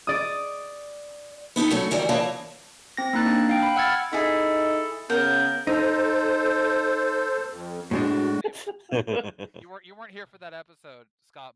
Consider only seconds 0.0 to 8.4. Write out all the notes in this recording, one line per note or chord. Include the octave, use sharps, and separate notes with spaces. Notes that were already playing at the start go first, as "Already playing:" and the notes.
D5 D#6
B3 D#4 G4 A4
F#3 A3 C#4
D#3 E3 F#3 G3
E3 A#3 C#5 D#5 A5
C4 A#6
A#3 D#4 F#6 A6
D4
F5 G5
B5
F#5 E6 F6 G#6 A6
D#4 E4 G#4 A4
C#3 B3 A#4 G6
D#4 A4 C5
F2
A2 G#3 D4 F#4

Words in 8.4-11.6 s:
anyone. you weren't you weren't here for that episode, Scott.